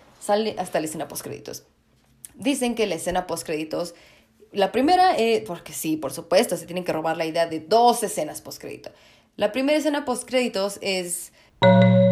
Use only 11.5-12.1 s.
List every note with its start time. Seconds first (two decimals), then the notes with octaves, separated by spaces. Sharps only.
11.62 A#2 F#3 C#5
11.82 C#5